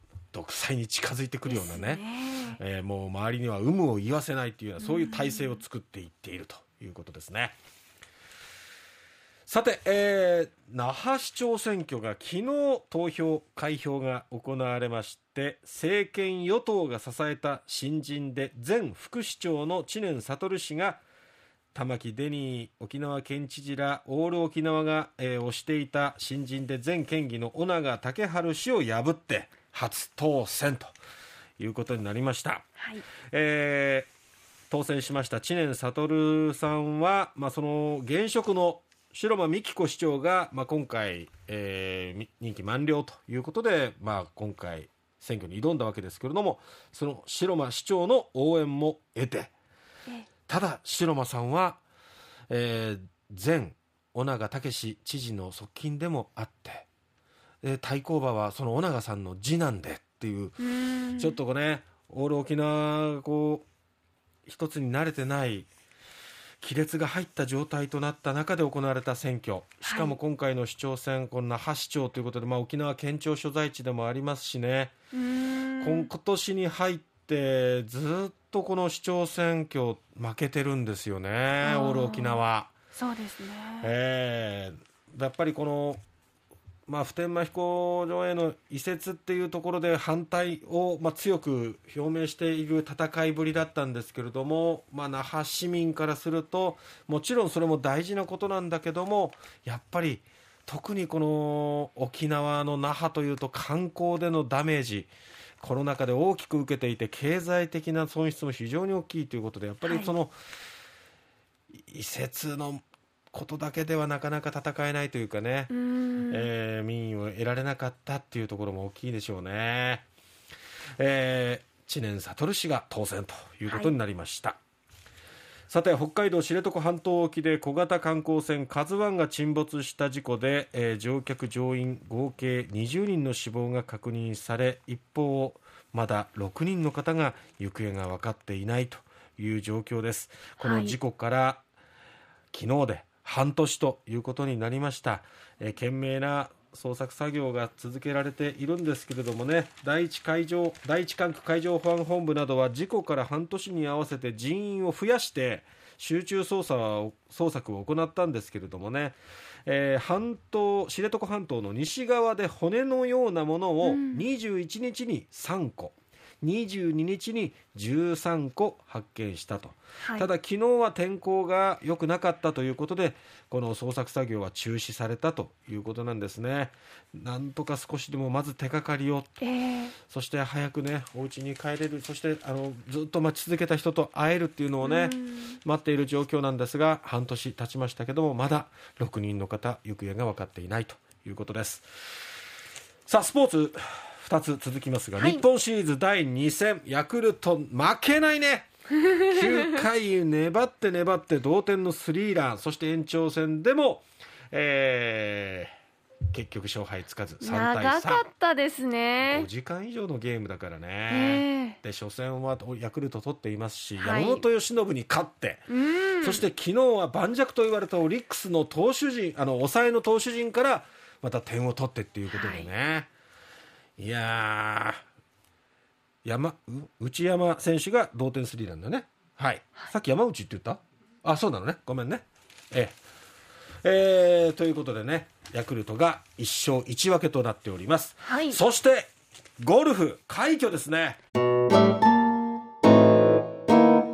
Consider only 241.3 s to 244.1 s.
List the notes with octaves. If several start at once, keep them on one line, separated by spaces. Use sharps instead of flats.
B2
A2 G3 D4 F#4 D5 E5
A#3 A5
A2 E3 C4 D#4 F#4
D#3 A#3 B3 E4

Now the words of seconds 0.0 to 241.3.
独裁に近づいてくるようなねね、えー、もう周りには有無を言わせないっていうようなそういう体制を作っていっているということですね。さて、えー、那覇市長選挙が昨日投票、開票が行われまして、政権与党が支えた新人で前副市長の知念悟氏が玉城デニー沖縄県知事らオール沖縄が、えー、推していた新人で前県議の尾長武春氏を破って初当選ということになりました、はい、えー、当選しました知念悟さんは、まあ、その現職の白間美紀子市長が、まあ、今回、えー、任期満了ということで、まあ、今回選挙に挑んだわけですけれどもその白間市長の応援も得て、ただ白間さんは、えー、前尾長武知事の側近でもあって、えー、対抗馬はその尾長さんの次男でっていうちょっとこうねオール沖縄こう一つに慣れてない亀裂が入った状態となった中で行われた選挙、しかも今回の市長選、この那覇市長ということで、まあ、沖縄県庁所在地でもありますしね、今年に入ってずっとこの市長選挙負けてるんですよね、オール沖縄。そうですね。えー、やっぱりこの、まあ、普天間飛行場への移設っていうところで反対を、まあ、強く表明している戦いぶりだったんですけれども、まあ、那覇市民からするともちろんそれも大事なことなんだけどもやっぱり特にこの沖縄の那覇というと観光でのダメージコロナ禍で大きく受けていて経済的な損失も非常に大きいということでやっぱりその、移設のことだけではなかなか戦えないというかね、えー、民意を得られなかったっていうところも大きいでしょうね。えー、知念悟氏が当選ということになりました。はい さて北海道知床半島沖で小型観光船「カズワンが沈没した事故で、えー、乗客乗員合計20人の死亡が確認され一方 まだ6人の方が行方が分かっていないと いう状況です。この事故から、はい、昨日で半年ということになりました、えー、懸命な捜索作業が続けられているんですけれどもね第一海上第一管区海上保安本部などは事故から半年に合わせて人員を増やして集中捜査を捜索を行ったんですけれどもね、えー、半島知床半島の西側で骨のようなものを21日に3個、22日に13個発見したと、はい、ただ昨日は天候が良くなかったということでこの捜索作業は中止されたということなんですね。なんとか少しでもまず手がかりを、えー、そして早くねお家に帰れる。そしてあのずっと待ち続けた人と会えるっていうのをね待っている状況なんですが半年経ちましたけどもまだ 6人の方行方が分かっていないということです。さあスポーツ 2つ続きますが、はい、日本シリーズ第2戦、ヤクルト負 けないね。9回粘って粘って同点のスリーラン、そして延長戦でも、えー、結局勝敗つかず3対3長かったですね。5時間以上のゲームだからね、えー、で初戦はヤクルト取っていますし、はい、山本由伸に勝って。そして昨日は盤石と言われたオリックスの投手陣あの抑えの投手陣からまた点を取ってっていうことでね、はいいや山内山選手が同点スリーランだね、はい、さっき山内って言った？あそうなのね。ごめんね。ええ。えー、ということでねヤクルトが1勝1分けとなっております、はい、そして ゴルフ快挙ですね。